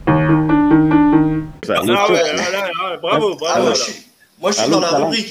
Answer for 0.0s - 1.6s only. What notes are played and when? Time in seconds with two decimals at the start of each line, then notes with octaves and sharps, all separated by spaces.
0.07 D#2
0.29 D#3
0.49 D4
0.71 D#3
0.91 D4
1.12 D#3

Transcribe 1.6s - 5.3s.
ça. Ah, ouais, bravo, bravo. Ah, moi, je suis dans la rubrique.